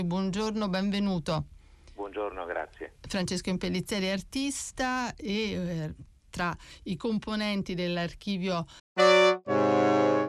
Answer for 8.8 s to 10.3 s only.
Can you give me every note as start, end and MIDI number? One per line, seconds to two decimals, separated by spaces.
8.98 9.31 54
8.98 9.31 66
8.98 9.31 74
9.48 10.24 44
9.48 10.24 48
9.48 10.24 73